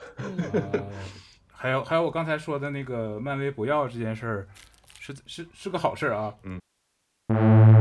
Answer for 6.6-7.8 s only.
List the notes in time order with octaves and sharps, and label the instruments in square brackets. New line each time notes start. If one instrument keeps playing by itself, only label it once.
[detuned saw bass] A2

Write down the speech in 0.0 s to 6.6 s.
呃，还有还有我刚才说的那个漫威不要这件事儿，是是是个好事儿啊，嗯。